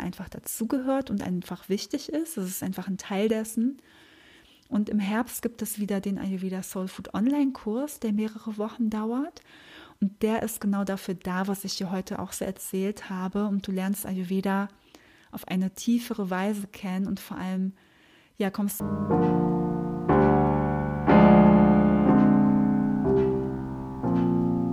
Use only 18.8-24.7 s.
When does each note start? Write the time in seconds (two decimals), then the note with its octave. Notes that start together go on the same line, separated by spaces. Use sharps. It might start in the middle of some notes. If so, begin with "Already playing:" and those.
Already playing: G2 D#3 G#3 D4
19.10 D3 F3 A#3
20.08 D2 D3 G3
21.07 D2 D3 F3 G#3 D4
22.05 D3 G#3 C4
23.04 C2 C3 G3
24.03 A#2 F3 C4